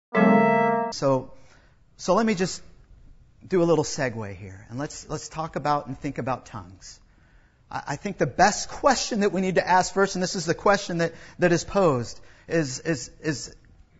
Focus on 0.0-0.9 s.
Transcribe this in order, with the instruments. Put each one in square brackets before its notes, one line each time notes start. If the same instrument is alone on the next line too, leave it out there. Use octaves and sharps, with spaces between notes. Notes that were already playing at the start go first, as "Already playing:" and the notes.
[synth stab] D3 G#3 A4 [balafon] F#3 B3 [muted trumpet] A#3 [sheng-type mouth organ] E5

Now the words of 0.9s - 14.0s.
So, so let me just do a little segue here and let's, let's talk about and think about tongues. I, I think the best question that we need to ask first, and this is the question that, that is posed, is, is, is